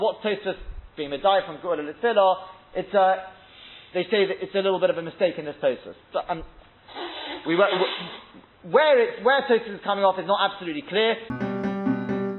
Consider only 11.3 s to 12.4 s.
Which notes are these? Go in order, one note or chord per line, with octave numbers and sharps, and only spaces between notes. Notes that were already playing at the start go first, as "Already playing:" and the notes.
Already playing: B2
G3
G3
B2
G3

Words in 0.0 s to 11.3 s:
What's Tosfos being a Medai from Geula Litfilah? It's a, they say that it's a little bit of a mistake in this Tosfos. Um, we, were- where it's, where Tosfos is coming off is not absolutely clear.